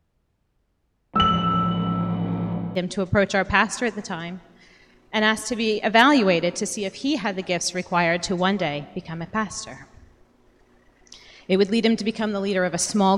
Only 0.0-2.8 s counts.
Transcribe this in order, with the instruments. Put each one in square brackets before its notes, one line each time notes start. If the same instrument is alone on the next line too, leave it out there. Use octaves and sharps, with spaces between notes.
[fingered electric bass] A1 F3 G#3 [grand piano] E6 F#7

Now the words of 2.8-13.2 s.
him to approach our pastor at the time and asked to be evaluated to see if he had the gifts required to one day become a pastor. It would lead him to become the leader of a small